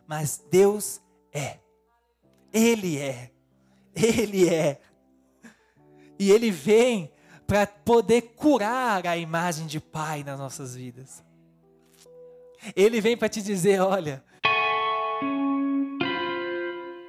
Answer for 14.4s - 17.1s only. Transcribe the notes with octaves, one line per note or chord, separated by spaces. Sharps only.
A4 E5 F#5 G#5 C#6
C#4
F4 C5 B5